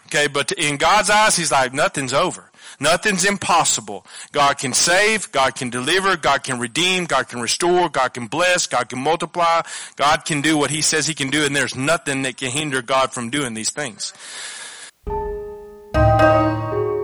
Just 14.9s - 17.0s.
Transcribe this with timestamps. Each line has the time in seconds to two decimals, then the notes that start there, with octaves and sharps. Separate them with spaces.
15.07 G#3 G#4 A5
15.94 D2 A2 D#4 E5 G5 C6
16.19 D#4 C#5 D#5 A#5 C#6
16.72 F#4 G#4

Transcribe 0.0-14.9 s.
Okay, but in God's eyes, He's like, nothing's over. Nothing's impossible. God can save, God can deliver, God can redeem, God can restore, God can bless, God can multiply, God can do what He says He can do, and there's nothing that can hinder God from doing these things.